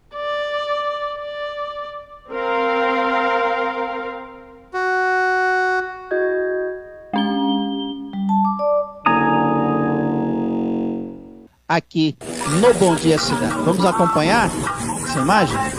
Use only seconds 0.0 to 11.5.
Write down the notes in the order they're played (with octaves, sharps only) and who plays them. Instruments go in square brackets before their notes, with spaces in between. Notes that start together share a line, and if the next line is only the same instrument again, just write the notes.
[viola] D5
D5
[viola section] C4 A#4 F5
[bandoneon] F#4
[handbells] E4 F#4 G#4 D#5 G6 G#6
[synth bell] G#3 C#4 G7
[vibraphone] G3
A5
D6
D5
[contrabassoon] F#1 [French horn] D3 [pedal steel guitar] G#5 A#5 D#6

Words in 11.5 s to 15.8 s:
aqui no Bom Dia Cidade. Vamos acompanhar essa imagem?